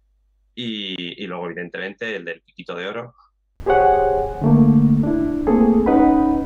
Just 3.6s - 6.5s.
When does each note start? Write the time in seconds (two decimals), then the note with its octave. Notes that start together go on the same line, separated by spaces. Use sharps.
3.66 G4 G#4 C5 C#5 F#5 G#5
4.42 D3 A3 A#3
5.03 D4 E4
5.47 A3 A#3 C4 G#4 A4
5.86 C#4 D#4 B4 F#5 B5